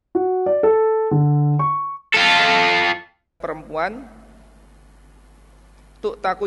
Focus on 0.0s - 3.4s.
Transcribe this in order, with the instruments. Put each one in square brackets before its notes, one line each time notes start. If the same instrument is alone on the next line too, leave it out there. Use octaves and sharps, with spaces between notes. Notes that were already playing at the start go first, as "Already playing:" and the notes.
[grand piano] F#4
D5
A4
D3
C#6
[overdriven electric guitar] F4 A4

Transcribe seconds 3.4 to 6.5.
perempuan. Taku